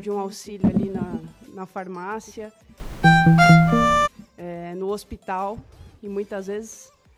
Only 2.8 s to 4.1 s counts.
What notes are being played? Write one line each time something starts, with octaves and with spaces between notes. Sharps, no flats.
E3 G5
E3
F5
E3
A#3 D5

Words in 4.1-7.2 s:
é, no hospital. E muitas vezes